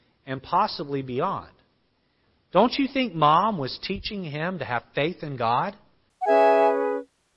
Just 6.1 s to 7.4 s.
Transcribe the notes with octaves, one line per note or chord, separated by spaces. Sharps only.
F#5
C#4 G#4 B4 E5 G#5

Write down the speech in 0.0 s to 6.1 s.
and possibly beyond. Don't you think mom was teaching him to have faith in God